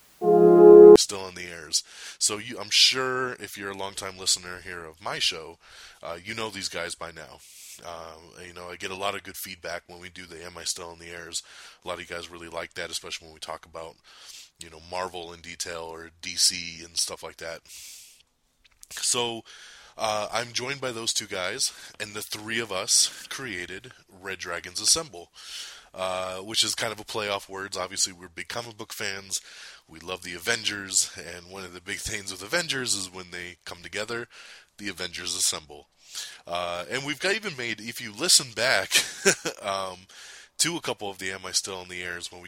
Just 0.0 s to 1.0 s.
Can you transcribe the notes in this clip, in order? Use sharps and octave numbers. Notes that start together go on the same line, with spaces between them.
G#2 F3 G#3 F4 G#4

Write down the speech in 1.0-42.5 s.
Still in the Airs. So you, I'm sure if you're a longtime listener here of my show, uh, you know these guys by now. Uh, you know, I get a lot of good feedback when we do the Am I Still in the Airs. A lot of you guys really like that, especially when we talk about, you know, Marvel in detail or DC and stuff like that. So, uh, I'm joined by those two guys, and the three of us created Red Dragons Assemble, uh, which is kind of a play off words. Obviously, we're big comic book fans. We love the Avengers, and one of the big things with Avengers is when they come together, the Avengers assemble. Uh, and we've got even made, if you listen back, um, to a couple of the Am I Still in the Airs when we